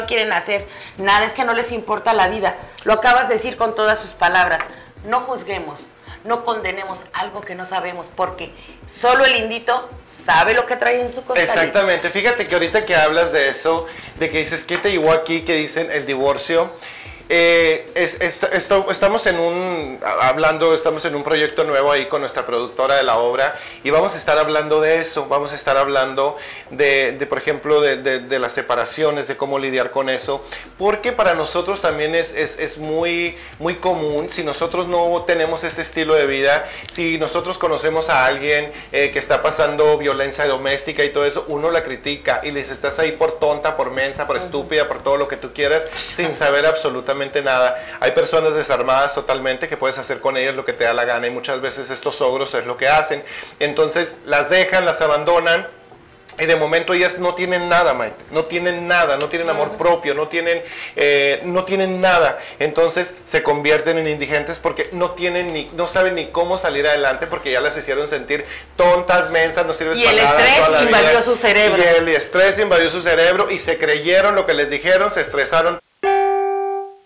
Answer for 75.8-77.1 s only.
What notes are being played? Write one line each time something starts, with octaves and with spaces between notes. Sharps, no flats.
G4 F#5 G5